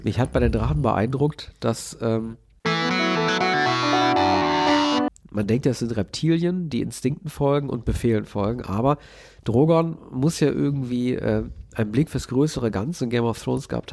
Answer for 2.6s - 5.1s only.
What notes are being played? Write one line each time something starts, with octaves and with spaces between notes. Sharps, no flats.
E3 A3
B3
F#3
E4
E3 A4
F#3
F#3 F#4
D3
B2 E4
D4
F#4
E4
F#2 D4
F#4
E2
F#2 D4
A2
B3